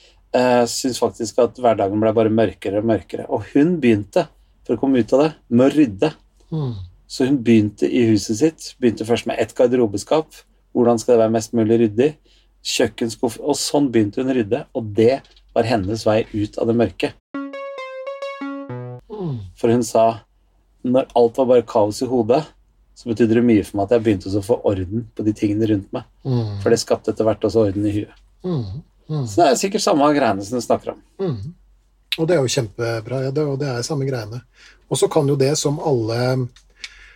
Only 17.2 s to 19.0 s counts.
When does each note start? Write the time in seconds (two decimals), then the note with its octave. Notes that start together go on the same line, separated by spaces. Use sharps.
17.34 C#4
17.53 C#5
17.78 C5
18.07 C#5
18.22 C#5
18.41 C#4
18.69 B2